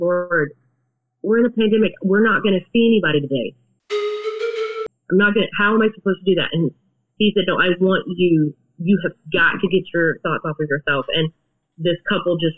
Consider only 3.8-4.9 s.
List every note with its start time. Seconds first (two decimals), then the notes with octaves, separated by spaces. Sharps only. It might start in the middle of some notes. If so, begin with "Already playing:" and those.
3.90 G#4
4.23 A4
4.40 A#4
4.56 A4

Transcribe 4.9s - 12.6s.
I'm not going to, how am I supposed to do that? And he said, no, I want you, you have got to get your thoughts off of yourself. And this couple just